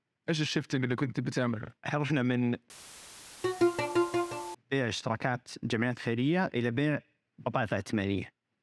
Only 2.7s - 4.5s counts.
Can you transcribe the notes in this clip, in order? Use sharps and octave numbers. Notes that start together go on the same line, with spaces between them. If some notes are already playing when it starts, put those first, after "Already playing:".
F#4
F4
D4
F4
F4
D4